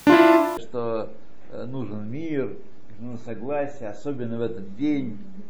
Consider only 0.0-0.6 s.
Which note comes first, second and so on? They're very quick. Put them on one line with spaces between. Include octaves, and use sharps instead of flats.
D4 F4 E4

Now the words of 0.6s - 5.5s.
что э, нужен мир, нужно согласие, особенно в этот день.